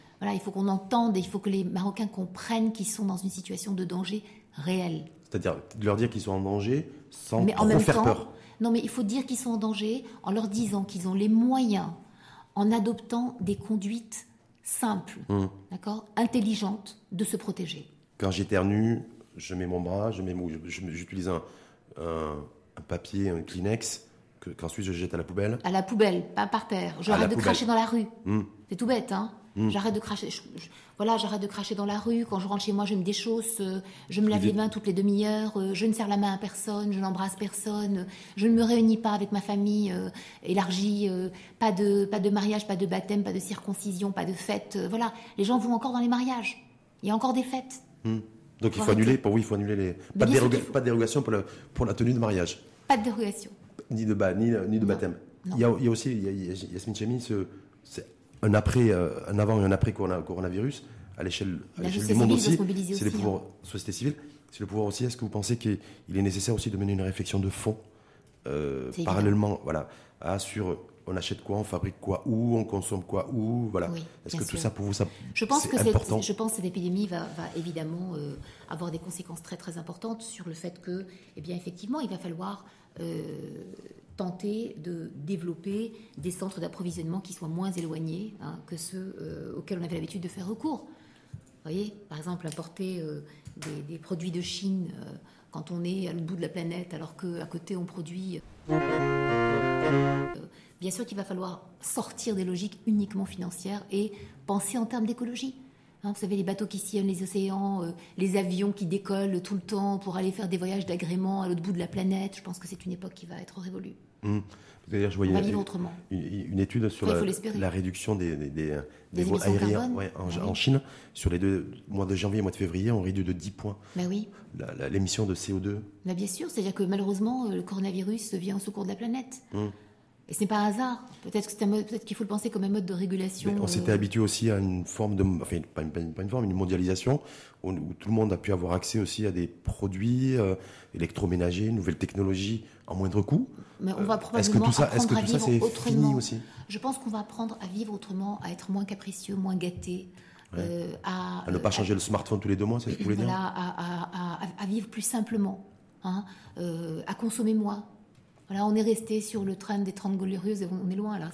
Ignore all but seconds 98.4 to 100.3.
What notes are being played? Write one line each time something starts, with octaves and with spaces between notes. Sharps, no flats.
D#3 F4
C#3
C3 D#3
C#3
A#2
C#3
C3
D#3
C#3